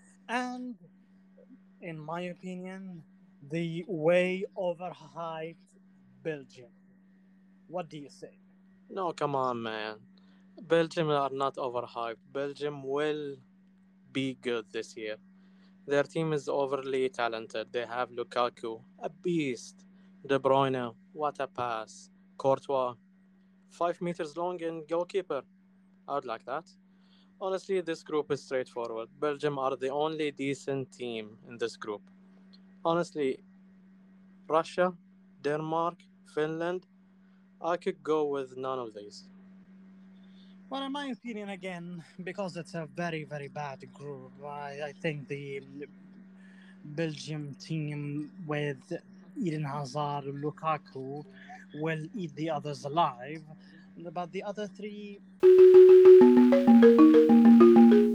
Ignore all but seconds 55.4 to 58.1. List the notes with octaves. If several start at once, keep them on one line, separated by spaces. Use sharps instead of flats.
F#4
F#4
F#4
F#4
F#4
B3
B3
C#5
A#3
A#4
D#4
A#4
A#3
A#3
F4
A#3
G#4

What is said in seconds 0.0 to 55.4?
and, in my opinion, the way overhyped Belgium. What do you say? No, come on, man. Belgium are not overhyped. Belgium will be good this year. Their team is overly talented. They have Lukaku, a beast. De Bruyne, what a pass. Courtois, five meters long and goalkeeper. I would like that. Honestly, this group is straightforward. Belgium are the only decent team in this group. Honestly, Russia, Denmark, Finland, I could go with none of these. Well, in my opinion, again, because it's a very, very bad group, I, I think the Belgium team with Eden Hazard Lukaku will eat the others alive. But the other three,